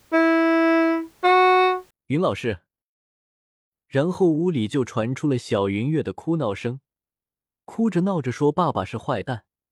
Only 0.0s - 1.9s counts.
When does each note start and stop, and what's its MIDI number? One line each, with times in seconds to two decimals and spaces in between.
0.13 1.00 64
1.23 1.75 66